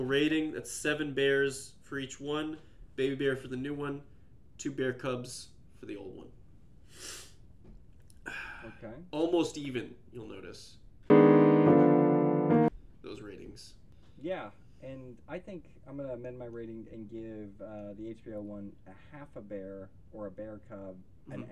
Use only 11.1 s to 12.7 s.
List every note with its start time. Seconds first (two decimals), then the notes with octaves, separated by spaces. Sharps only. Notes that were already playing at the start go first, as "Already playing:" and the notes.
Already playing: D#3 G#3 B3 D4 G#4
11.66 D3 F3 B3 D4
12.50 D#3 A#3